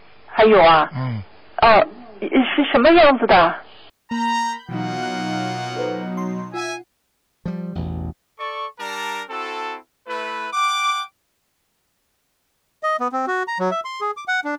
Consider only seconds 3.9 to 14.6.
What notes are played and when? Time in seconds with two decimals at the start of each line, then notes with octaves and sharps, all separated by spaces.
4.11 A#3 A#5 B5 G6
4.69 B2 E3 F#3 A#3 D#4 F4 F#5
5.03 F#6
5.76 A4 B4 C5
6.17 A#5 C6
6.54 F4 E5 F#5 G#5
7.45 F3 G3
7.75 A1 E2 B2
8.39 A4 D5 C#6
8.79 G3 D4 A#4 A5 A#5
9.29 C4 E4 F#4 A4
10.07 A3 E4 B4
10.53 F#5 G5 D6
12.83 D#5
13.00 B3
13.12 C4
13.27 F#4
13.48 A#5
13.60 F#3
13.71 E5
13.85 C6
14.01 G#4
14.17 D6
14.28 F#5
14.44 D4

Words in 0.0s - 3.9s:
还有啊，嗯，哦，是什么样子的？